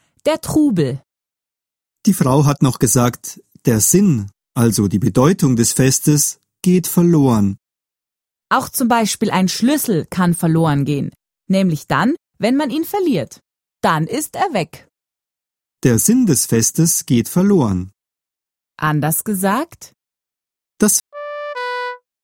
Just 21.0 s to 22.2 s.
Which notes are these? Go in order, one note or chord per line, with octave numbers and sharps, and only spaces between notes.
D5
B4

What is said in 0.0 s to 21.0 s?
der Trubel. Die Frau hat noch gesagt, der Sinn, also die Bedeutung des Festes, geht verloren. Auch zum Beispiel ein Schlüssel kann verloren gehen, nämlich dann, wenn man ihn verliert. Dann ist er weg. Der Sinn des Festes geht verloren. Anders gesagt, Das